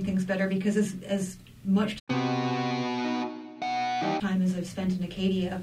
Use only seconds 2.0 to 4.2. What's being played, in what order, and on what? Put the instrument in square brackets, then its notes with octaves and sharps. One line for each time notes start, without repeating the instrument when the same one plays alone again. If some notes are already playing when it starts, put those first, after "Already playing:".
[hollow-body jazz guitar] C3 [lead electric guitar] B3 F#4
[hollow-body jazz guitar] D#4
[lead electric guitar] B2 F#5
[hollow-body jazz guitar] E3 G3 [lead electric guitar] D#4 G4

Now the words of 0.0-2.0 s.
things better because as, as much